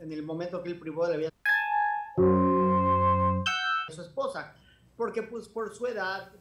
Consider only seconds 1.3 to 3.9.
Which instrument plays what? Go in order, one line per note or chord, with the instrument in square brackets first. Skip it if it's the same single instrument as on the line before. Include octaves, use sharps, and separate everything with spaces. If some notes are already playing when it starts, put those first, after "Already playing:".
[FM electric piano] G#5 A5
[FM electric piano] F#2 [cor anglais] C5
[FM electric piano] F#5 E6 G6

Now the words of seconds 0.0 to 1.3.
en el momento que él privó de la vida